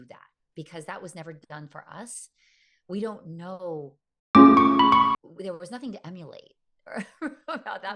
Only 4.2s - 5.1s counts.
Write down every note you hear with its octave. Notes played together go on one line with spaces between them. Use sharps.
A3 C#4 F4 G#4 D6
C#6
B5
C#6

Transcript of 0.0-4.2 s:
that because that was never done for us. We don't know.